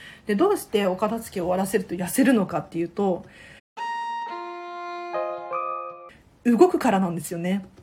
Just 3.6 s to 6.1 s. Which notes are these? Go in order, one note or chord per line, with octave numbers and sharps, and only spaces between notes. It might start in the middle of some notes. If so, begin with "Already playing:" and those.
A#5
F4
C5 D#5 G#5
C5 D6 D#6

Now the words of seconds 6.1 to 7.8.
動くからなんですよね。